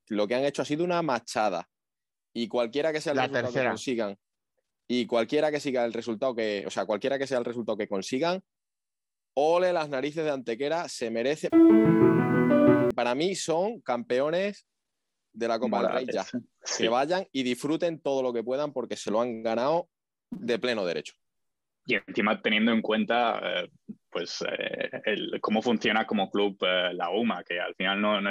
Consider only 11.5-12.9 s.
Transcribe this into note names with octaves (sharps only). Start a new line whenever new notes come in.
E4
A3
E3
B2
B3
B3
D4
B2